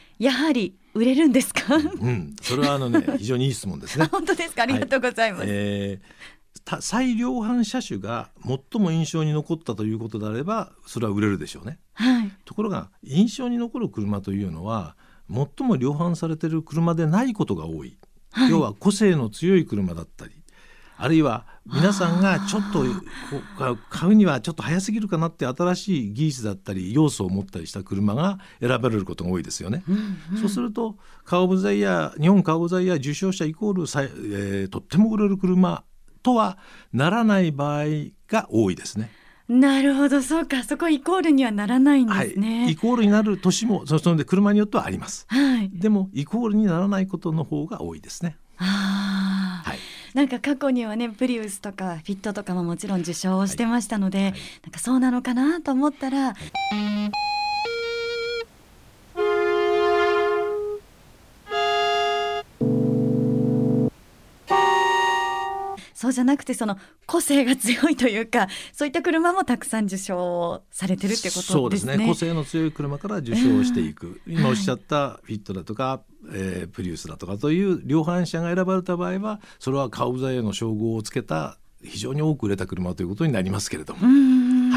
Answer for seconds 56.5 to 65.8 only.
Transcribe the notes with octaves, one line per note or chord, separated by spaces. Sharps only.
G5
G#3
G#5
A#4
F4 G#4
G#4 F5
B2 D3 A3 B3
F#4 G4 A#5 C#6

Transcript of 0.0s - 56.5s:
やはり売れるんですか、うん、それはあのね 非常にいい質問ですね。本当ですか？ありがとうございます。えー、最量販車種が最も印象に残ったということであればそれは売れるでしょうね。はい、ところが印象に残る車というのは最も量販されている車でないことが多い、はい、要は個性の強い車だったりあるいは皆さんがちょっと買うにはちょっと早すぎるかなって新しい技術だったり要素を持ったりした車が選ばれることが多いですよね。うんうん、そうするとカーオブザイヤー日本カーオブザイヤー受賞者イコールさ、えー、とっても売れる車とはならない場合が多いですね。なるほどそうかそこイコールにはならないんですね、はい、イコールになる年もそので車によってはあります、はい、でもイコールにならないことの方が多いですねああ、なんか過去にはねプリウスとかフィットとかももちろん受賞してましたので、はい。はい、なんかそうなのかなと思ったら、はい、